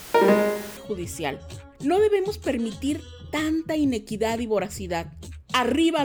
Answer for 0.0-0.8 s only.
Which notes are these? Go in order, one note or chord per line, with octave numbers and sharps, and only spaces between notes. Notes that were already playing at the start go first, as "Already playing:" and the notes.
A#4
G3
G#3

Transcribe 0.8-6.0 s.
Judicial. No debemos permitir tanta inequidad y voracidad. Arriba